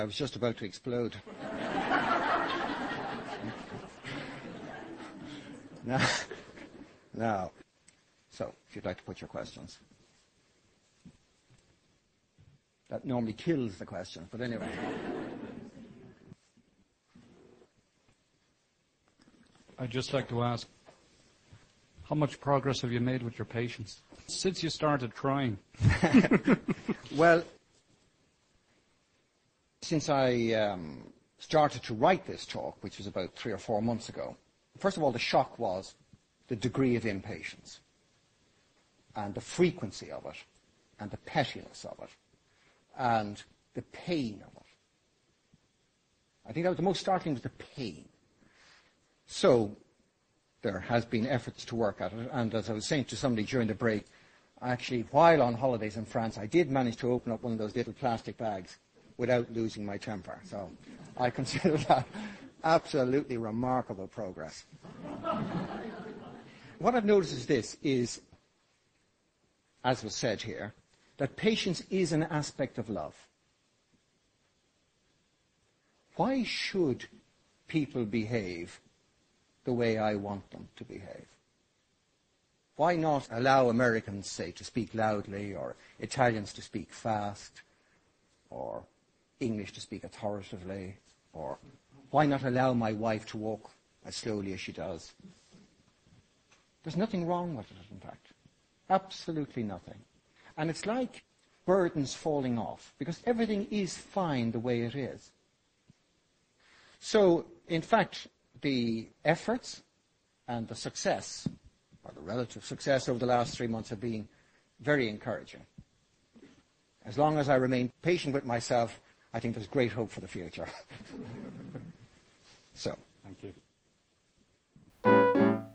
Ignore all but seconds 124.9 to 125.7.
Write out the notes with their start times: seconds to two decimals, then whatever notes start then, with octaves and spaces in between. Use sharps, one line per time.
125.05 A2 G3 C#4 B4
125.35 A2 G3 C#4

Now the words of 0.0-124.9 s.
I was just about to explode. Now, now, so if you'd like to put your questions. That normally kills the question, but anyway. I'd just like to ask, how much progress have you made with your patience since you started trying? well, since I um, started to write this talk, which was about three or four months ago, first of all, the shock was the degree of impatience and the frequency of it and the pettiness of it and the pain of it. I think that was the most startling was the pain. So there has been efforts to work at it, and as I was saying to somebody during the break, actually, while on holidays in France, I did manage to open up one of those little plastic bags without losing my temper. So I consider that absolutely remarkable progress. what I've noticed is this, is, as was said here, that patience is an aspect of love. Why should people behave the way I want them to behave? Why not allow Americans, say, to speak loudly, or Italians to speak fast, or English to speak authoritatively, or why not allow my wife to walk as slowly as she does? There's nothing wrong with it, in fact. Absolutely nothing. And it's like burdens falling off, because everything is fine the way it is. So, in fact, the efforts and the success, or the relative success over the last three months have been very encouraging. As long as I remain patient with myself, I think there's great hope for the future. so. Thank you.